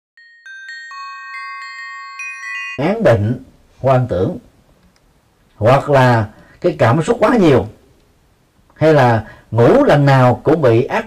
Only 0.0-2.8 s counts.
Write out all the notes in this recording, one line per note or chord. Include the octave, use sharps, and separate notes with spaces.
A#6
G6
A#6
C#6
C7
A#6
A#6
D#7
B6
F7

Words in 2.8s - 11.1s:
án bệnh quan tưởng, hoặc là cái cảm xúc quá nhiều, hay là ngủ lần nào cũng bị ác